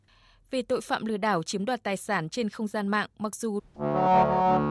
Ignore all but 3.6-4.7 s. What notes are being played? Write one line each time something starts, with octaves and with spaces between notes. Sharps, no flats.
D2
F#3
D2
F#3
D2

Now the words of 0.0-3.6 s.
về tội phạm lừa đảo chiếm đoạt tài sản trên không gian mạng, mặc dù